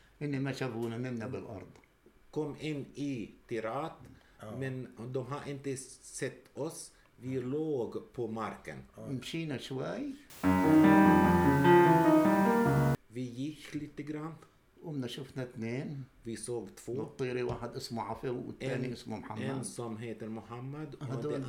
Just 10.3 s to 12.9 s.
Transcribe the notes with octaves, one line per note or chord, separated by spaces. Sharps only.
F#2
D#3
G3
F2
F2
C#3
F3
E3
D#4
G3
A#3
C#2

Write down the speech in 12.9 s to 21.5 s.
Vi gick lite grann. قمنا شفنا اثنين Vi såg två. بالطيرة واحد اسمه عفو والثاني En, اسمه en محمد som heter Mohammed och هدول den